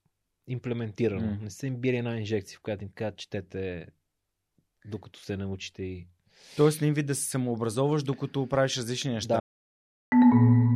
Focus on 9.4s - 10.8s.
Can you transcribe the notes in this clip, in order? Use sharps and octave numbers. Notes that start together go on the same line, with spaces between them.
B3
A#3
A#2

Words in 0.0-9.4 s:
имплементирано. М. Не са им били една инжекция, в която им казват, четете докато се научите и Тоест, един вид да се самообразоваш, докато правиш различни неща.